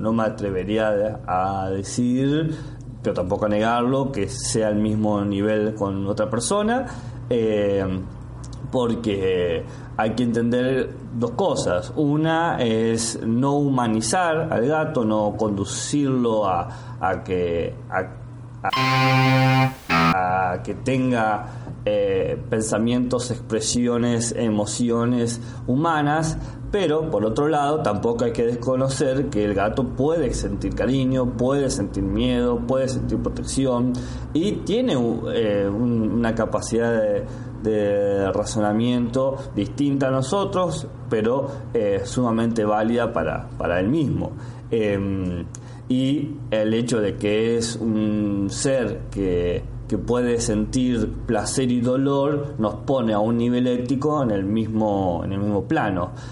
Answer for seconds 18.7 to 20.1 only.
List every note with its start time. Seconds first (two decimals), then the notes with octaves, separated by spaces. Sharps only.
18.73 C3 C6
19.90 E2